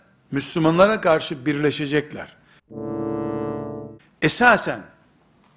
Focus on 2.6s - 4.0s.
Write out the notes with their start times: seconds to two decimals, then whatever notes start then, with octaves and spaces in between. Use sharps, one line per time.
2.71 C#2 A2 D3 A#3 E4